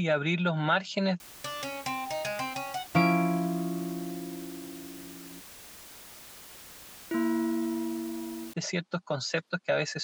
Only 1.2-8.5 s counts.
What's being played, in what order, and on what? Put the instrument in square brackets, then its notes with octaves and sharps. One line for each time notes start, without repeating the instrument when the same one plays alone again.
[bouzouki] D4
C#4
C4
D#4
G#3
C4
C#4
F#5
[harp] F3 C#4 E4 D7
[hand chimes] A#3 E4